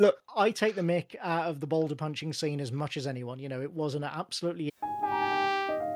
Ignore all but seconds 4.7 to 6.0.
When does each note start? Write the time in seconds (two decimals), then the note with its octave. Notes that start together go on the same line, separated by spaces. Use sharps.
4.82 G#5
5.02 G4 G#5
5.12 A#5
5.22 G#5
5.31 G5
5.69 D#5
5.80 F5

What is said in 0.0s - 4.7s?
Look, I take the mick out of the boulder punching scene as much as anyone. You know, it was an absolutely